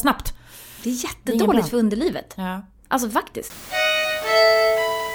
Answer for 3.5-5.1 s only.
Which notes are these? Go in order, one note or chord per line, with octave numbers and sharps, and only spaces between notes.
D#5 F#5
A4 E5
B5